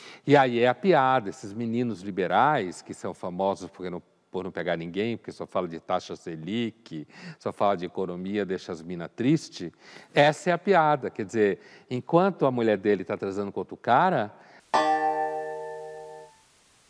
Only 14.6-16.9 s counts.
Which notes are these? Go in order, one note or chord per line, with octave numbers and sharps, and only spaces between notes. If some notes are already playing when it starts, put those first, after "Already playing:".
D#3 G4 A5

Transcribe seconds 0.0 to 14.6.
E aí é a piada, esses meninos liberais, que são famosos porque não, por não pegar ninguém, porque só fala de taxa Selic, só fala de economia, deixa as minas tristes, essa é a piada. Quer dizer, enquanto a mulher dele está trazendo com outro cara,